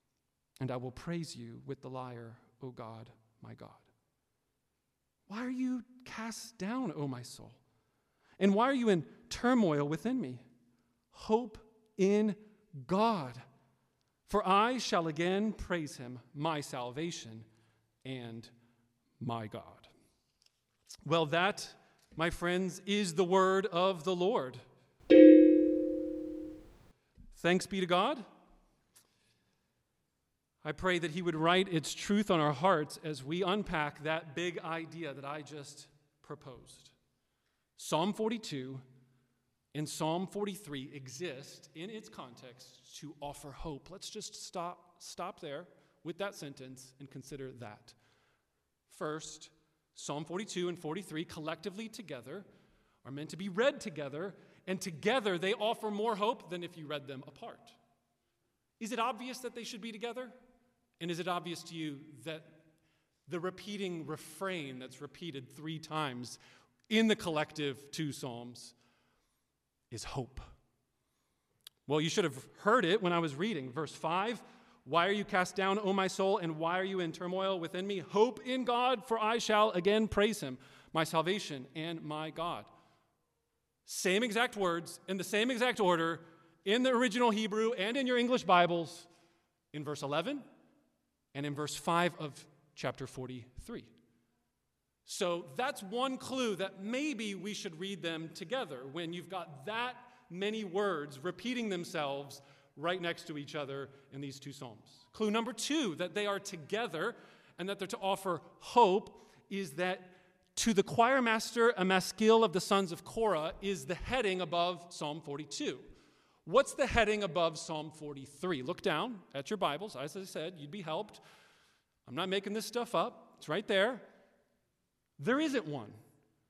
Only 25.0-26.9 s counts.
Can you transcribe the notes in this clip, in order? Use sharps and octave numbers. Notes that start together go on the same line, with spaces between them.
D#4 F4 A4 B4 C5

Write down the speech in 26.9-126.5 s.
Thanks be to God. I pray that He would write its truth on our hearts as we unpack that big idea that I just proposed. Psalm 42 and Psalm 43 exist in its context to offer hope. Let's just stop, stop there with that sentence and consider that. First, Psalm 42 and 43 collectively together are meant to be read together, and together they offer more hope than if you read them apart. Is it obvious that they should be together? And is it obvious to you that the repeating refrain that's repeated three times in the collective two Psalms is hope. Well, you should have heard it when I was reading. Verse 5 Why are you cast down, O my soul, and why are you in turmoil within me? Hope in God, for I shall again praise him, my salvation and my God. Same exact words in the same exact order in the original Hebrew and in your English Bibles in verse 11 and in verse 5 of chapter 43. So that's one clue that maybe we should read them together when you've got that many words repeating themselves right next to each other in these two Psalms. Clue number two that they are together and that they're to offer hope is that to the choir master, a maskil of the sons of Korah is the heading above Psalm 42. What's the heading above Psalm 43? Look down at your Bibles. As I said, you'd be helped. I'm not making this stuff up, it's right there. There isn't one.